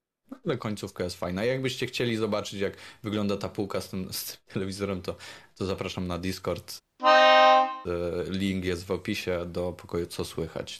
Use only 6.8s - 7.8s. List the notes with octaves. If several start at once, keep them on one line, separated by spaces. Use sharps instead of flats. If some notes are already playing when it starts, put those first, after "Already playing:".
C4 D#4